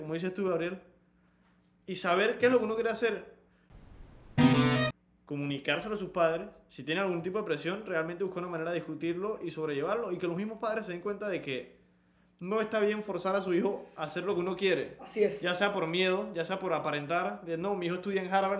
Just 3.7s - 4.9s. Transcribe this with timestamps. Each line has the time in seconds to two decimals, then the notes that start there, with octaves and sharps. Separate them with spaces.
4.38 C3 D#3 B3 D#4
4.54 D3
4.75 D#5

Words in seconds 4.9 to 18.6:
comunicárselo a sus padres, si tienen algún tipo de presión, realmente buscar una manera de discutirlo y sobrellevarlo, y que los mismos padres se den cuenta de que no está bien forzar a su hijo a hacer lo que uno quiere. Así es. Ya sea por miedo, ya sea por aparentar, de no, mi hijo estudia en Harvard,